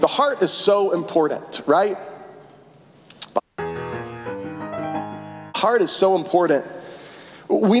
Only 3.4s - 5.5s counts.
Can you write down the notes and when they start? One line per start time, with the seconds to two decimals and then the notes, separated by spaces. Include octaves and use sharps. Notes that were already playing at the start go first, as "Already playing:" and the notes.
3.58 E2 G#4
3.76 B2
3.92 A#2
4.26 G2 B4
4.44 D#3
4.60 G#2 D#5
4.73 E5
4.78 D#3
4.83 G5
4.94 G#2 G#5
5.12 D#3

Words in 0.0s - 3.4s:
The heart is so important, right? The